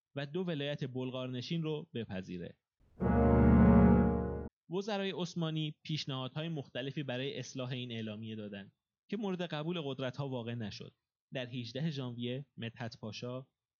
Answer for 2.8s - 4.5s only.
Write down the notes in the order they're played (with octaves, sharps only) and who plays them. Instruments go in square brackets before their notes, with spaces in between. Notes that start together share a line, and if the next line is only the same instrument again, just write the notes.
[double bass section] D2 G#2 B2 F#3 G#3 A#3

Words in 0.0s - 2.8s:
و دو ولایت بلغارنشین رو بپذیره.